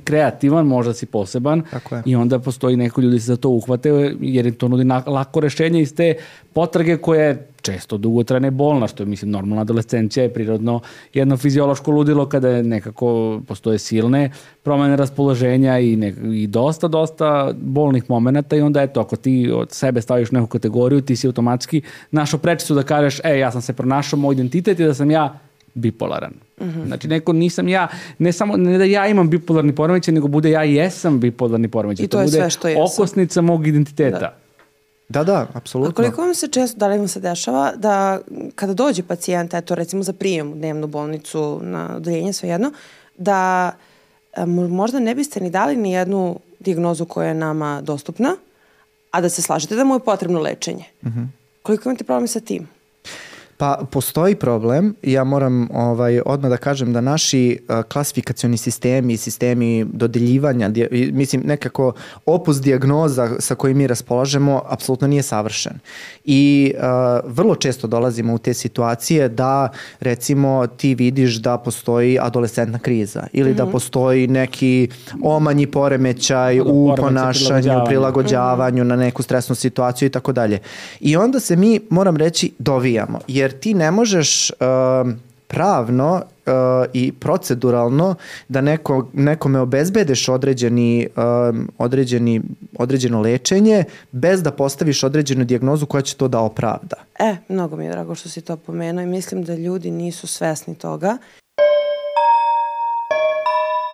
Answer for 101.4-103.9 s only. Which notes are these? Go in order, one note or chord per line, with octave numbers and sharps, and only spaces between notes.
D5
A#5
D#5
B5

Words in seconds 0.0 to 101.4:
kreativan, možda si poseban Tako je. i onda postoji neko ljudi se za to uhvate jer im to nudi lako rešenje iz te potrage koja je često dugotrajna i bolna, što je, mislim, normalna adolescencija je prirodno jedno fiziološko ludilo kada je nekako postoje silne promene raspoloženja i, ne, i dosta, dosta bolnih momenata i onda eto, ako ti od sebe staviš neku kategoriju, ti si automatski našo prečicu da kažeš, e, ja sam se pronašao, moj identitet je da sam ja bipolaran. Znači, neko nisam ja, ne samo ne da ja imam bipolarni poremećaj, nego bude ja jesam bipolarni poremećaj. I to je bude sve što jesam. okosnica mog identiteta. Da. Da, da, A apsolutno. koliko vam se često, da li vam se dešava da kada dođe pacijent, eto recimo za prijem u dnevnu bolnicu na odeljenje, svejedno, da e, mo- možda ne biste ni dali ni jednu dijagnozu koja je nama dostupna, a da se slažete da mu je potrebno lečenje. Koliko imate problem sa tim? Pa postoji problem, ja moram ovaj, odmah da kažem da naši uh, klasifikacioni sistemi i sistemi dodeljivanja, i, mislim nekako opus dijagnoza sa kojim mi raspolažemo apsolutno nije savršen. I uh, vrlo često dolazimo u te situacije da recimo ti vidiš da postoji adolescentna kriza ili da postoji neki omanji poremećaj Da, u poremećaj ponašanju, prilagođavanja. prilagođavanju na neku stresnu situaciju i tako dalje. I onda se mi, moram reći, dovijamo, jer ti ne možeš um, pravno uh, i proceduralno da neko, nekome obezbedeš određeni, um, određeni, određeno lečenje bez da postaviš određenu dijagnozu koja će to da opravda. E, mnogo mi je drago što si to pomenuo i mislim da ljudi nisu svesni toga,